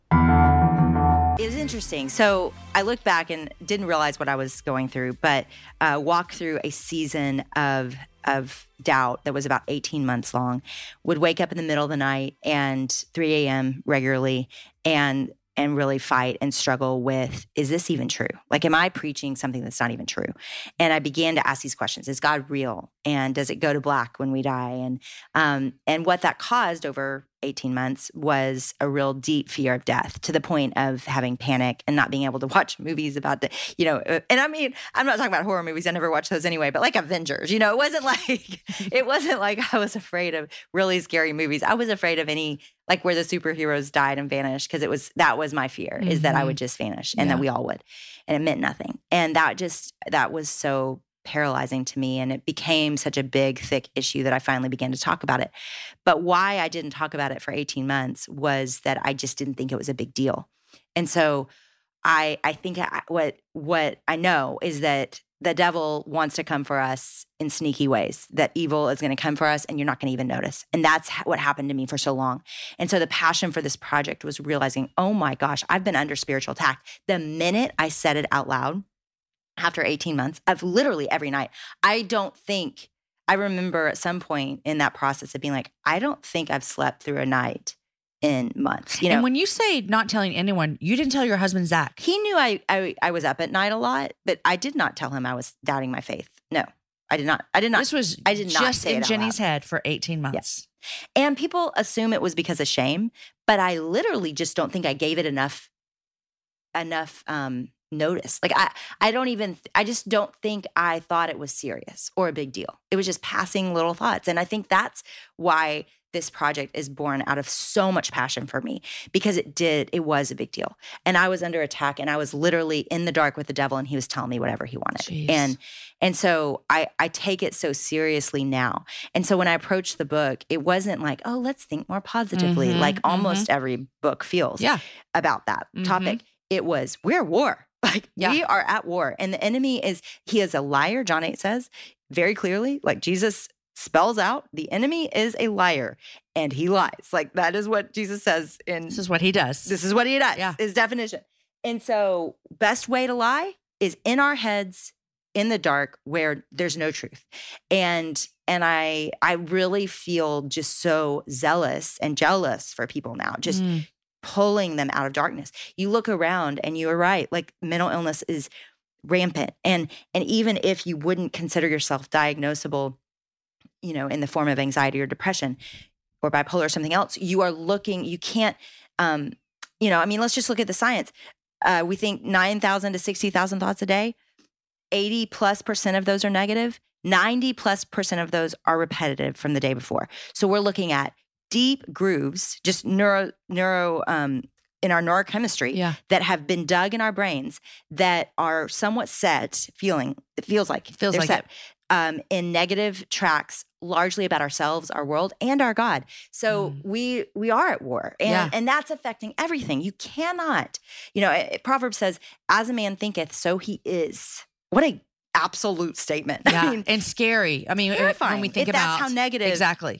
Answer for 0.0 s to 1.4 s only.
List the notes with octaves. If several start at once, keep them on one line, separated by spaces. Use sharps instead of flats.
E2 B5
D3
D3
E2
E2
D3
D3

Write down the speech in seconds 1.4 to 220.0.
It was interesting. So I looked back and didn't realize what I was going through, but uh, walked through a season of of doubt that was about 18 months long. Would wake up in the middle of the night and 3 a.m. regularly, and and really fight and struggle with is this even true? Like, am I preaching something that's not even true? And I began to ask these questions: Is God real? And does it go to black when we die? And um, and what that caused over 18 months was a real deep fear of death to the point of having panic and not being able to watch movies about the, you know, uh, and I mean, I'm not talking about horror movies. I never watched those anyway, but like Avengers, you know, it wasn't like, it wasn't like I was afraid of really scary movies. I was afraid of any, like where the superheroes died and vanished because it was, that was my fear mm-hmm. is that I would just vanish and yeah. that we all would. And it meant nothing. And that just, that was so paralyzing to me. And it became such a big, thick issue that I finally began to talk about it. But why I didn't talk about it for 18 months was that I just didn't think it was a big deal. And so I, I think I, what, what I know is that the devil wants to come for us in sneaky ways, that evil is going to come for us and you're not going to even notice. And that's what happened to me for so long. And so the passion for this project was realizing, oh my gosh, I've been under spiritual attack. The minute I said it out loud, after 18 months of literally every night. I don't think, I remember at some point in that process of being like, I don't think I've slept through a night in months. You know, and when you say not telling anyone, you didn't tell your husband Zac. He knew I, I I was up at night a lot, but I did not tell him I was doubting my faith. No, I did not. I did not. This was I did not just in Jennie's head for eighteen months. Yes. And people assume it was because of shame, but I literally just don't think I gave it enough enough um notice. Like I I don't even I just don't think I thought it was serious or a big deal. It was just passing little thoughts. And I think that's why this project is born out of so much passion for me because it did it was a big deal. And I was under attack and I was literally in the dark with the devil and he was telling me whatever he wanted. Jeez. And and so I I take it so seriously now. And so when I approached the book, it wasn't like, "Oh, let's think more positively," mm-hmm, like mm-hmm. almost every book feels yeah. about that mm-hmm. topic. It was, "We're war." Like yeah. we are at war and the enemy is he is a liar. John 8 says very clearly, like Jesus spells out the enemy is a liar and he lies. Like that is what Jesus says in This is what he does. This is what he does. Yeah. His definition. And so best way to lie is in our heads in the dark where there's no truth. And and I I really feel just so zealous and jealous for people now. Just mm pulling them out of darkness. You look around and you are right, like mental illness is rampant. And and even if you wouldn't consider yourself diagnosable, you know, in the form of anxiety or depression or bipolar or something else, you are looking, you can't um, you know, I mean, let's just look at the science. Uh, we think 9,000 to 60,000 thoughts a day. 80 plus percent of those are negative. 90 plus percent of those are repetitive from the day before. So we're looking at deep grooves, just neuro neuro um, in our neurochemistry Yeah. that have been dug in our brains that are somewhat set feeling it feels like Feels like set um, in negative tracks largely about ourselves our world and our god so we we are at war and Mm. Yeah. and that's affecting everything you cannot you know it, proverb says as a man thinketh so he is what a absolute statement Yeah. I mean, and scary. I mean, terrifying when we think If about that's how negative Exactly.